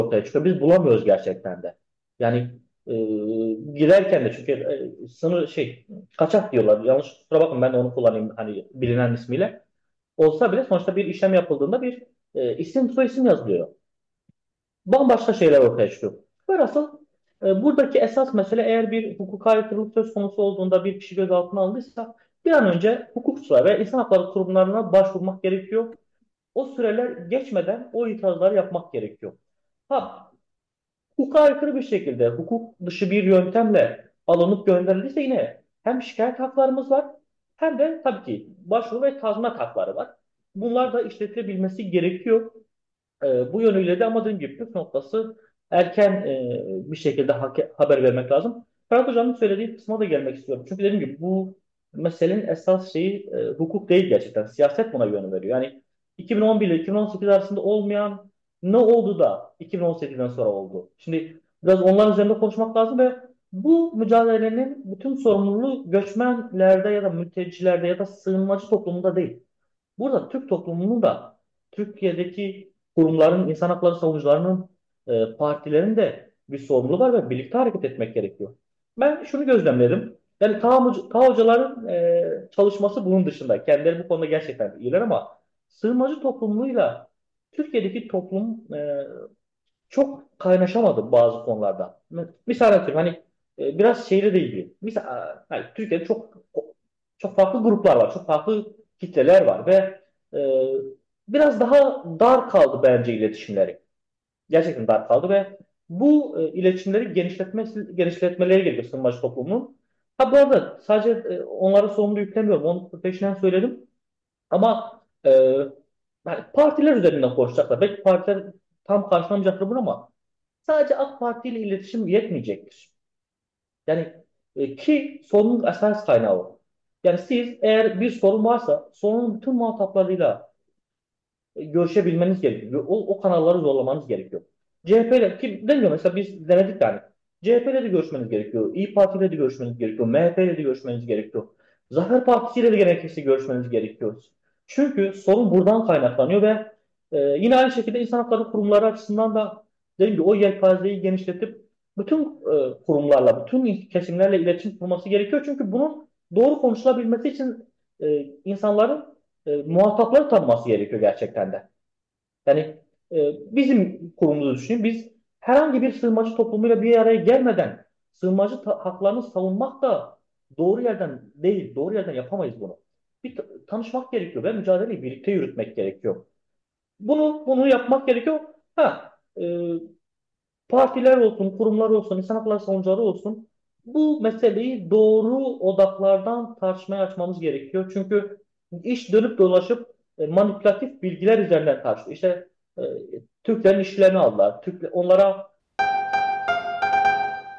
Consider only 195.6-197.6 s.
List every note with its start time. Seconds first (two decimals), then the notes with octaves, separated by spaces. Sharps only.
195.79 G5
196.13 G5
196.48 F5
196.82 G5
196.93 G5
197.05 G5